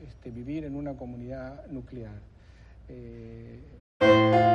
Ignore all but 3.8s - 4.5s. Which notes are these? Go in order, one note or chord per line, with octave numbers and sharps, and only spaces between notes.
A2 C5
F4